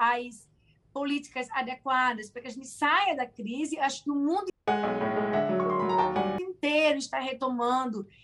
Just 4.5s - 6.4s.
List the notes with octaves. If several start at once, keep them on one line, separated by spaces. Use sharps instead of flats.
G#3 F#5 G#5
B1
A2
G#3
D3 E5 F#5
F#3
C#6
A#3 C6
F#3 B5
A#5
D#2 G5 A5
G3 F#5 G#5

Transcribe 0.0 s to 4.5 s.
as políticas adequadas para que a gente saia da crise. Acho que o mundo